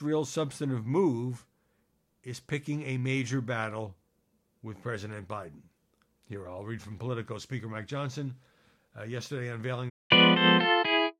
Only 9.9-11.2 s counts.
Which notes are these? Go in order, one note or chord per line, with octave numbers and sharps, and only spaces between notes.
F3 G#3 B3 B4 D5
A4 C5
F4 A4
E4 G#4